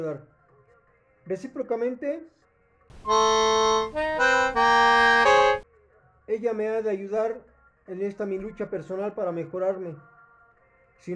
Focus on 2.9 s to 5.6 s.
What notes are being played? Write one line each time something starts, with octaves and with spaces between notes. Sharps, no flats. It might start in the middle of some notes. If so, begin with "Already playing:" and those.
A3 C6
D#4
C4 B4
A#3 G5
G#4 C5 C#5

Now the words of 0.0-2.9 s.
dar. Recíprocamente,